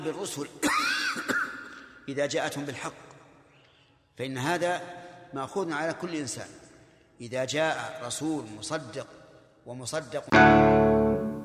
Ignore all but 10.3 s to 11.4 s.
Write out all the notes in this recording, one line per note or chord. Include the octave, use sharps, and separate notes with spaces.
D2 A2 A3 F#5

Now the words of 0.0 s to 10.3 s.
بالرسل. إذا جاءتهم بالحق. فإن هذا مأخوذ على كل إنسان. إذا جاء رسول مصدق ومصدق